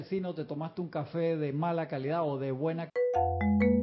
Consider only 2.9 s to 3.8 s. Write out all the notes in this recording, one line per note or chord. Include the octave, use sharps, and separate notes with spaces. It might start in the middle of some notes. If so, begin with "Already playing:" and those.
B4
F2 F5 F#5
G#3
A#3 B4